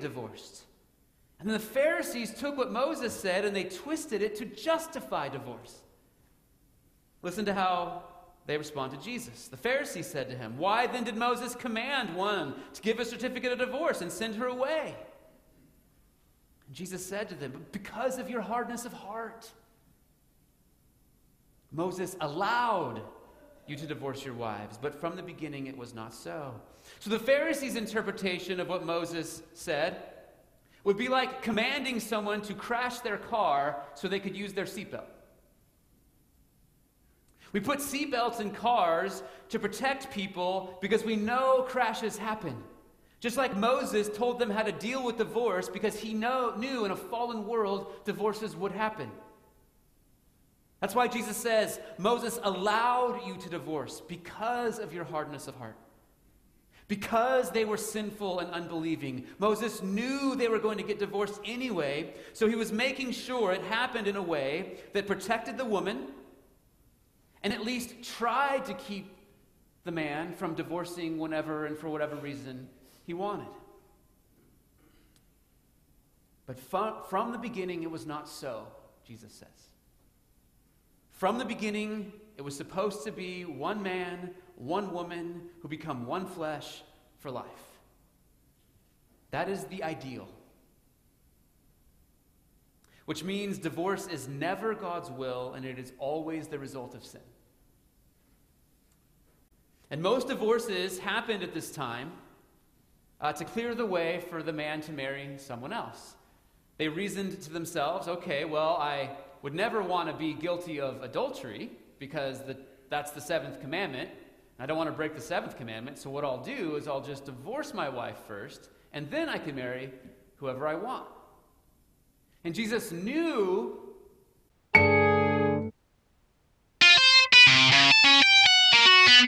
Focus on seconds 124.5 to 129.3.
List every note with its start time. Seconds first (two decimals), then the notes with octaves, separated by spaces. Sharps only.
124.75 G2 D3 A3 G#4 D5 A5 C#7
126.82 F4
126.97 C5
127.33 B4
127.47 C3
127.72 C#3
127.91 A5
128.04 C#4
128.22 G5
128.46 F#5
128.73 A#3
128.86 F#4
129.07 B3